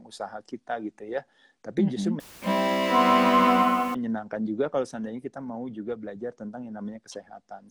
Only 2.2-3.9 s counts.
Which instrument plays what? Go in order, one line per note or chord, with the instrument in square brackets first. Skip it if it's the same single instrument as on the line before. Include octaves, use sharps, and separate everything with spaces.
[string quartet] G3 C4 E4
[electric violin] B3 [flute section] F#5 C6 E6